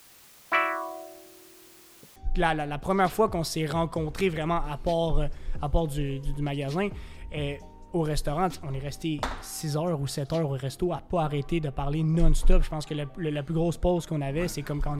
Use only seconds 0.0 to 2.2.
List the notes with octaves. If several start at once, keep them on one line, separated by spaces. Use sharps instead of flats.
E4 F#4 D5 E5